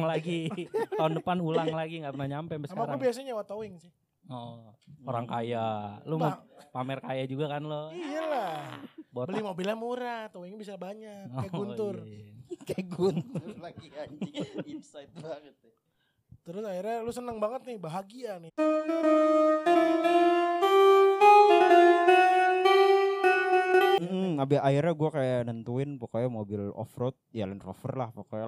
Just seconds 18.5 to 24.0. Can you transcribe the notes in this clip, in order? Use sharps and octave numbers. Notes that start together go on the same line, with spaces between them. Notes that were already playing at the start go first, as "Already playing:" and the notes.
D#4
E4
D#4
F4
E4
F4
G4
G#4
F4
F#4
F4
F#4
G4
F#4
F#4
F#4
G4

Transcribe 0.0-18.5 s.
lagi tahun depan ulang lagi nggak pernah nyampe sampai Sama gue sekarang biasanya nyewa towing sih. Oh orang kaya lu mau pamer kaya juga kan lo Iyalah. Botak. Beli mobilnya murah, towingnya bisa banyak. Kayak Oh, Guntur. iya, kayak guntur lagi anjing insight banget ya. Terus akhirnya lu seneng banget nih, bahagia nih.